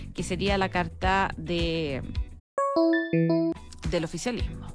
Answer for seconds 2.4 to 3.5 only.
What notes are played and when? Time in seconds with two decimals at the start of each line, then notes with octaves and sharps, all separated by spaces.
2.58 C#5
2.76 E4
2.93 A6
3.13 E3
3.30 E4